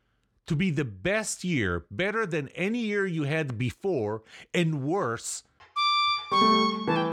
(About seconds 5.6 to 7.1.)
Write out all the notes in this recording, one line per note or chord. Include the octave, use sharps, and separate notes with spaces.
D6
G3 C#6
A3
G3
E3 A5
G5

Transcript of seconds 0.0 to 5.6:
to be the best year, better than any year you had before, and worse